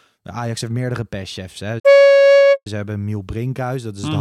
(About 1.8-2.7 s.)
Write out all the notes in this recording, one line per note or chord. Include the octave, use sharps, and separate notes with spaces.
C#5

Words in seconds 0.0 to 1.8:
Ajax heeft meerdere perschefs. Hè.